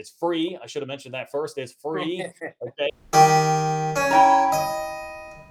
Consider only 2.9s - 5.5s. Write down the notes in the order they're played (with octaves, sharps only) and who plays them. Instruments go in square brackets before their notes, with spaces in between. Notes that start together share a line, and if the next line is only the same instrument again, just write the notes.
[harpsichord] D#3 G4
C#4
[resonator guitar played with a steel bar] E4 G5 A#5
[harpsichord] D#5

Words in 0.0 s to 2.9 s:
It's free. I should have mentioned that first. It's free. okay.